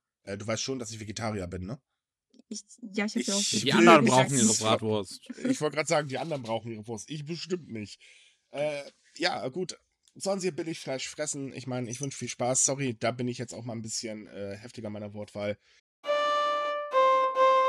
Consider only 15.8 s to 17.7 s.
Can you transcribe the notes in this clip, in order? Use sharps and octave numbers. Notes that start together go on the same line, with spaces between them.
D5
C5
C5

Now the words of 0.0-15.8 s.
Äh, du weißt schon, dass ich Vegetarier bin, ne? Ich, ja, ich habe ja auch. Die anderen brauchen ihre Bratwurst. Ich wollte gerade sagen, die anderen brauchen ihre Wurst. Ich bestimmt nicht. Äh, ja, gut. Sollen sie Billigfleisch fressen? Ich meine, ich wünsche viel Spaß. Sorry, da bin ich jetzt auch mal ein bisschen äh, heftiger meiner Wortwahl.